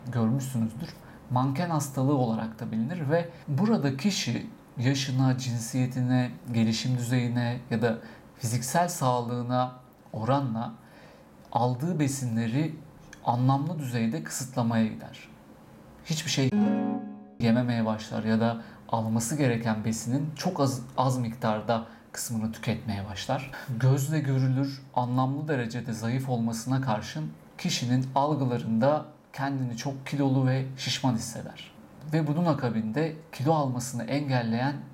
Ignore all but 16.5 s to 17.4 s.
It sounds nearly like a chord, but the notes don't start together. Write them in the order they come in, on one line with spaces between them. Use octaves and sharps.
G#3 B2 A#3 C#4